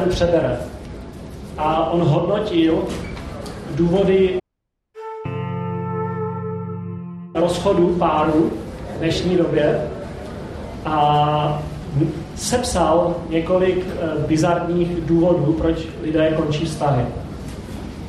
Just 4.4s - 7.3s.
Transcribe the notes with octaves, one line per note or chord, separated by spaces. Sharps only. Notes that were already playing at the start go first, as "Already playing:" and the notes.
A4
G#2 C3 F3 A4